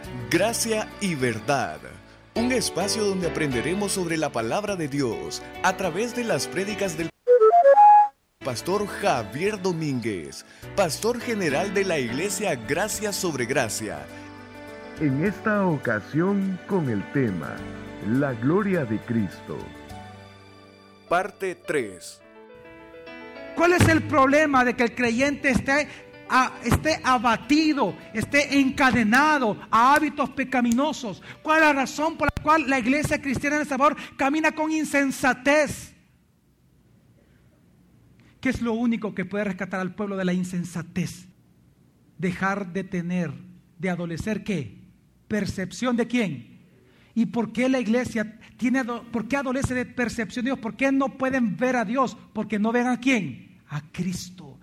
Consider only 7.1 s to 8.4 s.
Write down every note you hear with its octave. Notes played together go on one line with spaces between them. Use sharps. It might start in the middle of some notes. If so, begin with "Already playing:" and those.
B4
A4
F5
C#5
G#5